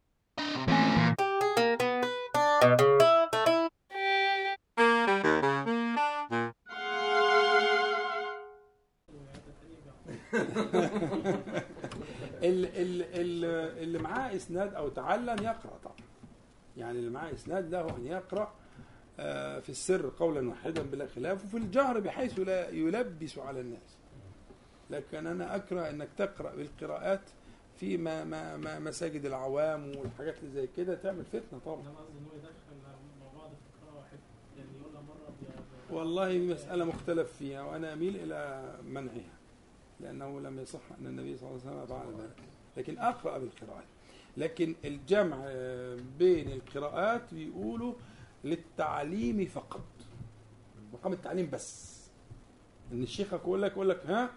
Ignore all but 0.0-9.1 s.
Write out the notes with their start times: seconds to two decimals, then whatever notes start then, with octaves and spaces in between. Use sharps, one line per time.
0.38 D4 D#5
0.55 C3
0.68 E3 F3 A3 A#3 C4 C#4 G#5
0.96 A#2 E3
1.19 G4
1.41 G#4
1.57 A#3
1.80 B3
2.03 B4
2.34 D4
2.61 B2
2.79 C#3
3.00 E4
3.33 A3
3.46 E4
3.95 G4
4.78 A#3
5.07 G3
5.23 D#2
5.41 C#3
5.66 A#3
5.96 D4
6.31 A#2
6.72 G#4 F5 F#5 C6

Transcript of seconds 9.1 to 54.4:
وعيادة تانية بيحفظ ال- ال- ال- اللي معاه إسناد أو تعلم يقرأ طبعا. يعني اللي معاه إسناد له أن يقرأ آه، في السر قولا واحدا بلا خلاف وفي الجهر بحيث لا يلبس على الناس. لكن أنا أكره إنك تقرأ بالقراءات في ما ما ما مساجد العوام والحاجات اللي زي كده تعمل فتنة طبعا. والله مسألة مختلف فيها وأنا أميل إلى منعها لأنه لم يصح أن النبي صلى الله عليه وسلم فعل ذلك. لكن أقرأ بالقراءات لكن الجمع آه، بين القراءات بيقولوا للتعليم فقط. مقام التعليم بس. إن الشيخ يقول لك يقول لك ها؟